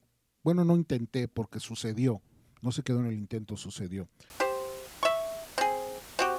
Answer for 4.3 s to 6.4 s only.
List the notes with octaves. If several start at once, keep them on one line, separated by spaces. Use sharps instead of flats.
G4 C5
E5 C#6
C4 G#4
C4 F#4 G4